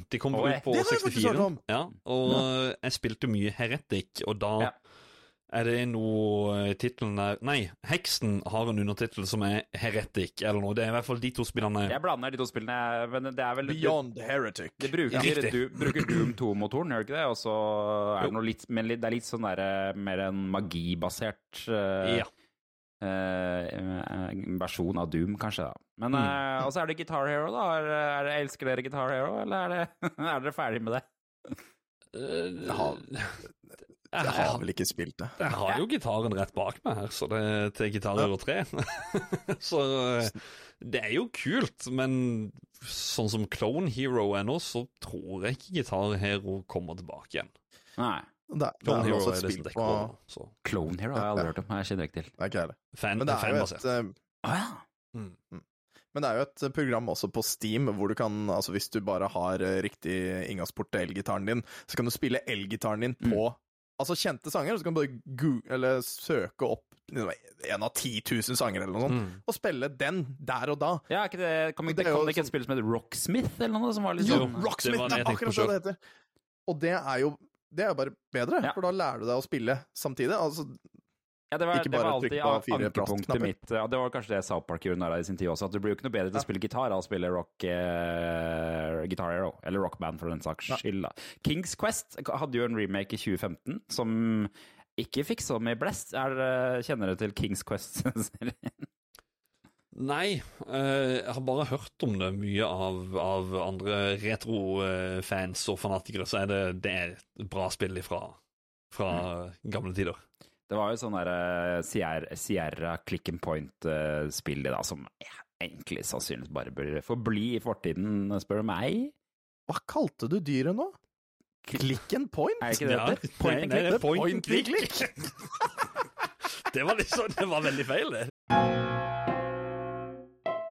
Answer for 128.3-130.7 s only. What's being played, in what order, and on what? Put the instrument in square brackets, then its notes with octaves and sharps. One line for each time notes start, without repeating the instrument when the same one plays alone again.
[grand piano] B1 G#5 [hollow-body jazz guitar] A#2 A#3 C4
[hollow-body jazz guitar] C4 F4
E5 C6